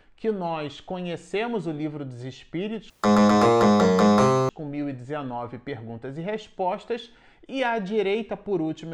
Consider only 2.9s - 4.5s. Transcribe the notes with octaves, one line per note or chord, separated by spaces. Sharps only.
G#2
G#2
G#2
A#2
G#2
F#2
G#2
C3